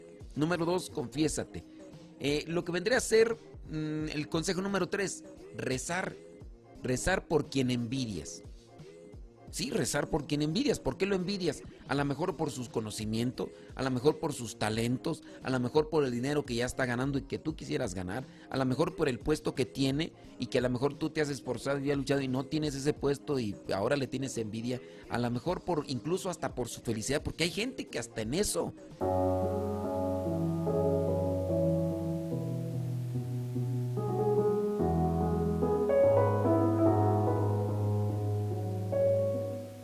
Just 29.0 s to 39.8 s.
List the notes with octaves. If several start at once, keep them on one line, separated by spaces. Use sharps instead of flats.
F#2 F#4
G#3
F#2
E3
F#2 G#4
F#2 B4
E3 C#5
E3
B2 B4
B2
B2
B2
G#3 G#4
F#4
G#4
G#3
E2 F#4
G#3
B3 G#4
C#5
G#2
B4
B3 E4
E4
G#2 F#4
G#2 B4
G#2
G#2
F#3
G#2 C#5
B3